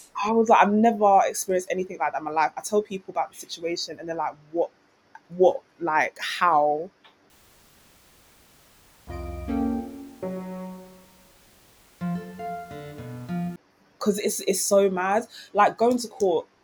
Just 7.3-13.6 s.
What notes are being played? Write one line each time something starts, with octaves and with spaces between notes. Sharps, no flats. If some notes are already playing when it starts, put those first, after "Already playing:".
C2 F2 F4 D#5 D7
A#3 C#4 A4 G5
F#3
F3
A4
F5
D3
B2
F3